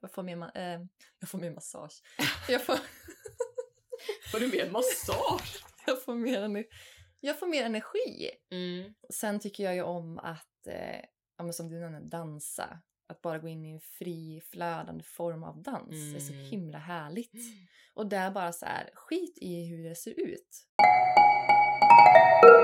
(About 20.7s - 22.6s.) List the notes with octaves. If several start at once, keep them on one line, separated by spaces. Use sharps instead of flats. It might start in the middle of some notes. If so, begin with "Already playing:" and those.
G#5
F#5
G#5
G#5
G#5
A#5
G#5
F#5
E5
A#4
B4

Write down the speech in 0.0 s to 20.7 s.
Jag får mer, eh, jag får mer massage. Jag får, Får du mer massage? jag får mer, ener- Jag får mer energi. Mm. Sen tycker jag ju om att, eh, ja, som du nämnde, dansa. Att bara gå in i en fri flödande form av dans är så Mm. himla härligt. Och där bara så här, skit i hur det ser ut.